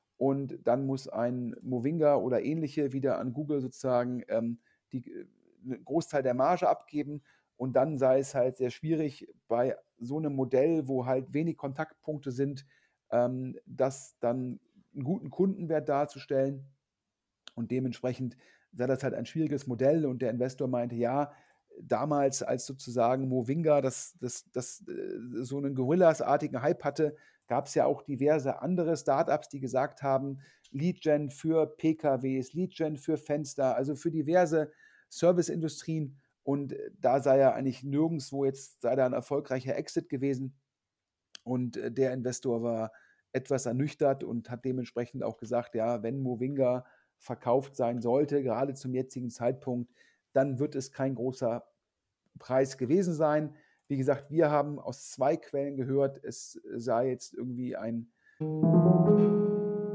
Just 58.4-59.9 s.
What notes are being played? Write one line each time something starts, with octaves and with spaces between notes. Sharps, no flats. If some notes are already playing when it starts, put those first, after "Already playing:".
Already playing: D#3
E3
F3
F#3
G#3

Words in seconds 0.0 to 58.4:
und dann muss ein Movinga oder ähnliche wieder an Google sozusagen ähm, die, äh, einen Großteil der Marge abgeben. Und dann sei es halt sehr schwierig bei so einem Modell, wo halt wenig Kontaktpunkte sind, ähm, das dann einen guten Kundenwert darzustellen. Und dementsprechend sei das halt ein schwieriges Modell. Und der Investor meinte, ja, damals, als sozusagen Movinga das, das, das, äh, so einen Gorillas-artigen Hype hatte, gab es ja auch diverse andere Startups, die gesagt haben, Leadgen für PKWs, Leadgen für Fenster, also für diverse Serviceindustrien. Und äh, da sei ja eigentlich nirgendwo jetzt sei da ein erfolgreicher Exit gewesen. Und äh, der Investor war etwas ernüchtert und hat dementsprechend auch gesagt, ja, wenn Movinga verkauft sein sollte, gerade zum jetzigen Zeitpunkt, dann wird es kein großer Preis gewesen sein. Wie gesagt, wir haben aus zwei Quellen gehört, es sei jetzt irgendwie ein,